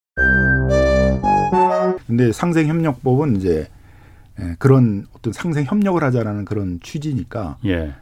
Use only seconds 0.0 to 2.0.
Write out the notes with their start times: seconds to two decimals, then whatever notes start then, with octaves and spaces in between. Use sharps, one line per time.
0.17 C2 G6
0.69 D5
1.23 G1 G#5
1.52 F#3 A5
1.69 D#5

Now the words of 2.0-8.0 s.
근데 상생협력법은 이제 예, 그런 어떤 상생 협력을 하자라는 그런 취지니까 예.